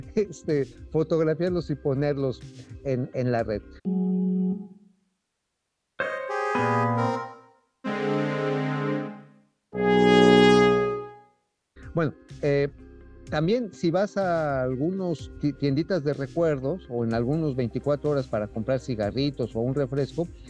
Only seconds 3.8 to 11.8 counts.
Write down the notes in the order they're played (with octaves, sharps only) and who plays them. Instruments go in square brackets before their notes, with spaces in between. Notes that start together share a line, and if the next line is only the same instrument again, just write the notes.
[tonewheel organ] F#3 G#3
[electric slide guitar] C5 C#5 [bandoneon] D#5
[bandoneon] G4 G#4
[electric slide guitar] A#2 B3
[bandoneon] C4 A#4
[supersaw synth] D3 G#3 C4
[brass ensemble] B1 G#4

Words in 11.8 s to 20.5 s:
Bueno, eh, también si vas a algunos tienditas de recuerdos o en algunos 24 horas para comprar cigarritos o un refresco,